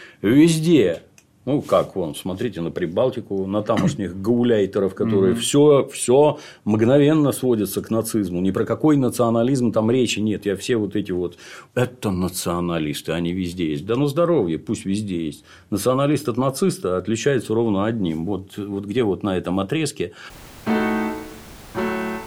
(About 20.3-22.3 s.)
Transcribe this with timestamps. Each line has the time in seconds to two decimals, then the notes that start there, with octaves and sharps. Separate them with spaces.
20.66 A2 A3 D#4 F#4 A4
21.74 A2 F#3 A3